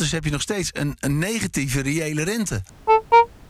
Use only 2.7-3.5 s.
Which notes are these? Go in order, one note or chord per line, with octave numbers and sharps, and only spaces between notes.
A4
A#4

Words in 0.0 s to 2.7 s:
Dus heb je nog steeds een, een negatieve reële rente.